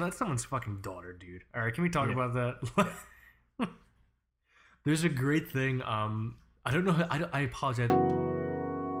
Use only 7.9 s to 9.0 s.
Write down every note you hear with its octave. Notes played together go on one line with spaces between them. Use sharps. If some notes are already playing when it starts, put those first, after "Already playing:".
Already playing: F#2 C#3 E3 B3 F#4 F#5